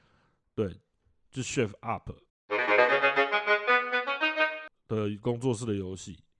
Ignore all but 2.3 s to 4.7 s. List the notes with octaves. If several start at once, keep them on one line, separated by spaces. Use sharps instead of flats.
G#2
B2
G#2
B2
C#3
C#3
C#3
G#3
G#3
B3
B3
C#4
D#4
D#4